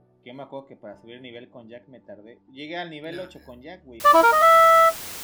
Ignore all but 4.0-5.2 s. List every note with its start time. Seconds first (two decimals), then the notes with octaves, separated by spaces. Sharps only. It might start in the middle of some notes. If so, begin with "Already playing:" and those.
4.05 D5
4.14 E4
4.23 A#4
4.32 D#5
4.42 E5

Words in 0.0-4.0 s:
Que me acuerdo que para subir nivel con Jack me tardé. Llegué al nivel 8 con Jack, güey.